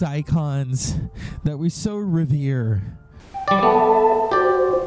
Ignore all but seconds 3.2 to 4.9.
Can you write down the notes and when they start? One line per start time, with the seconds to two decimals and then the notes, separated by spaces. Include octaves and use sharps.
3.34 G5
3.48 G3 D5
3.63 B3 A4 E5 A5
4.31 F#4 G4 C5 D5